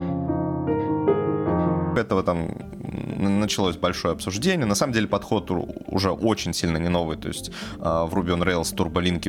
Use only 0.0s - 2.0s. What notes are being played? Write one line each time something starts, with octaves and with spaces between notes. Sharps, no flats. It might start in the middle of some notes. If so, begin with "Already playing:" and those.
Already playing: F2 C#4
C#3
F2 D#4
C#3
G#2 A#4
D#3
G#2 G#4
D#3
F2 D#4
D#3